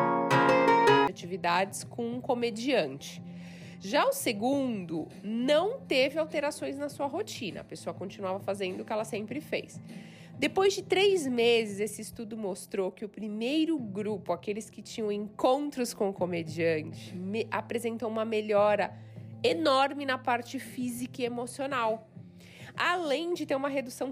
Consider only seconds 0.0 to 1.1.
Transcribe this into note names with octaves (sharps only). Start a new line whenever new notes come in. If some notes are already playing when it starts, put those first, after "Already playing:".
Already playing: C#3 F3 A#3 C#5
C#3 F3 A#3 C5
C5
A#4
C#3 G#4